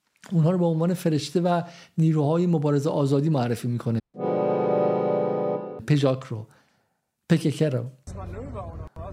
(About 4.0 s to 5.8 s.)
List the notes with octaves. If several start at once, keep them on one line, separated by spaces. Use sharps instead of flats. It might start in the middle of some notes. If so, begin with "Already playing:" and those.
B2 D3 F3 G3 G#3 B3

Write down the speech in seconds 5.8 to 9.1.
پژاک رو. پککه رو.